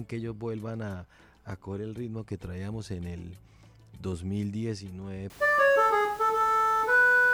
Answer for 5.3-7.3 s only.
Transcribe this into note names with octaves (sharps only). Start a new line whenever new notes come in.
D5
C#5
A4
G#4
A4
A4
B4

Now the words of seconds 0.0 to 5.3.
en que ellos vuelvan a, a correr el ritmo que traíamos en el 2019,